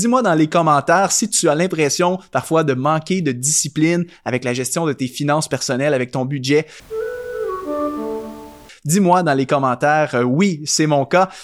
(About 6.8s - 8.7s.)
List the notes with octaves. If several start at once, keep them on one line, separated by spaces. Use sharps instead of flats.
A4
B4
A4
G4
F#4
D4
A3